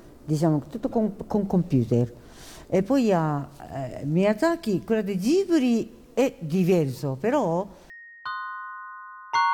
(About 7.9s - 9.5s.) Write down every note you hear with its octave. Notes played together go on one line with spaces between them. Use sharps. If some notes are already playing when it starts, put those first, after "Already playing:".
Already playing: A#6
C6 D#6 F#6
A#5 C#6 F#6 C7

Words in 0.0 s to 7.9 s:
diciamo tutto con, con computer. E poi a eh, Miyazaki, quello di Ghibli è diverso, però